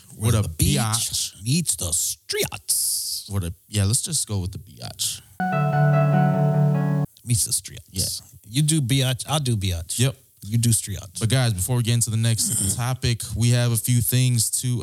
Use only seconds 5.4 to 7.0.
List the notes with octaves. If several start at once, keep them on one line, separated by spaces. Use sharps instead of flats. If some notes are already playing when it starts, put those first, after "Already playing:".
Already playing: F#3 F#5
D3 E5
D3 F#5
C#4 E5
F#3 F#5
D3
D3
C#4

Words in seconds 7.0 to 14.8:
Meets the streets. Yeah. You do biatch. I'll do biatch. Yep. You do streets. But guys, before we get into the next topic, we have a few things to